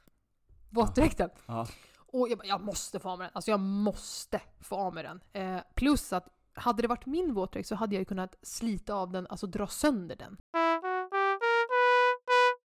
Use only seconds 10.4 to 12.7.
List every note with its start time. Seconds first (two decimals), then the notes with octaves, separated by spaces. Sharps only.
10.55 E4
10.84 F#4
11.13 G4
11.42 A#4
11.71 B4
12.29 B4